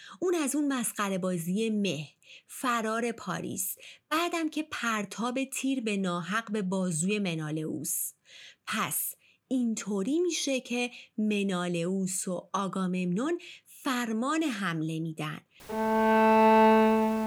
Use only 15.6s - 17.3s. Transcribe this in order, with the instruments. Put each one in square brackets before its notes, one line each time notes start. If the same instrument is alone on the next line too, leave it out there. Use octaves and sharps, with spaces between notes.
[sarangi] A3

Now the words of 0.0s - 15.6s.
اون از اون مسخره بازی مه فرار پاریس. بعدم که پرتاب تیر به ناحق به بازوی منالئوس. پس اینطوری میشه که منالئوس و آگاممنون فرمان حمله میدن